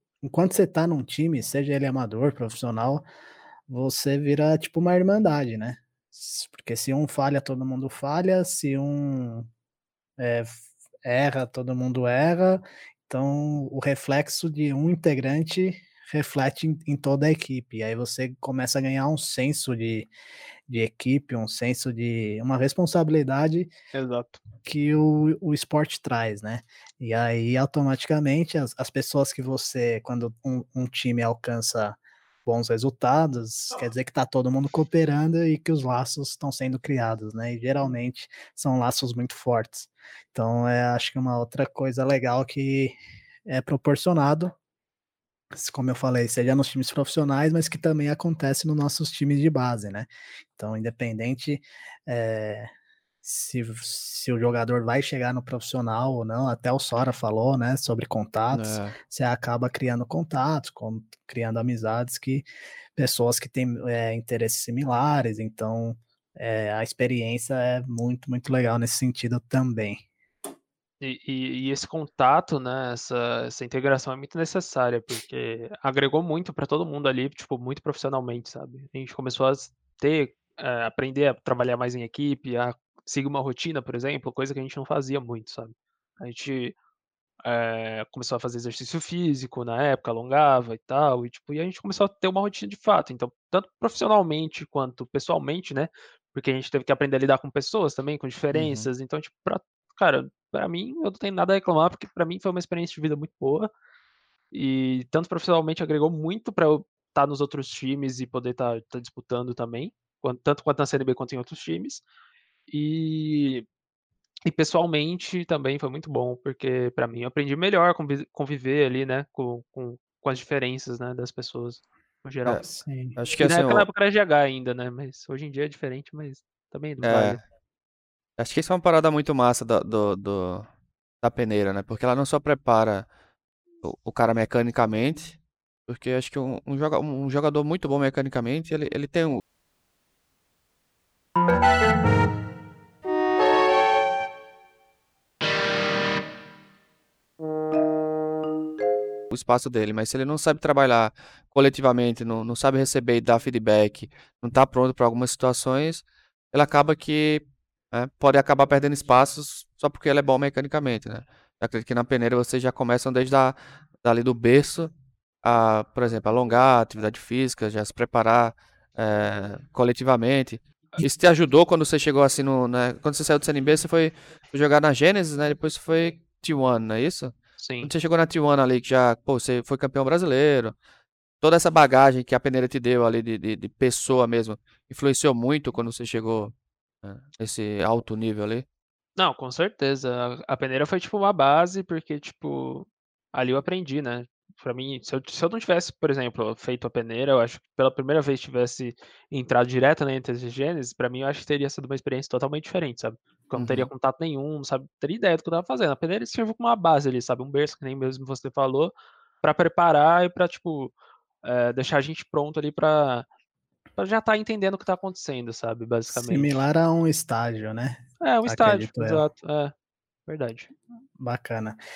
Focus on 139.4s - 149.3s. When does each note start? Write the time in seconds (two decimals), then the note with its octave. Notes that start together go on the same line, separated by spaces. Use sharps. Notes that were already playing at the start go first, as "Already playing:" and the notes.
141.36 F3 B5
141.48 E2 G3 A#3 B4 G#6
141.62 E5 G5 A5 F#6
141.81 D#3 F3 A3 A4
142.04 G#2 C3 A#4
143.06 D#4 F#4
143.39 A4 C#5
143.71 G5
145.42 D#3 G3
147.40 D#3
147.72 D#4 D#5 E5
148.44 D#4
148.79 G#4 C5 F5